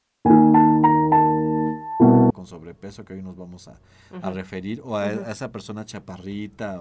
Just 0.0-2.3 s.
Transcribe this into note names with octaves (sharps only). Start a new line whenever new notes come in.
D#2 D#3 G#5
A5
A#5
A5
C2 B2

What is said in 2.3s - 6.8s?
con sobrepeso, que hoy nos vamos a, a referir, o a, a esa persona chaparrita,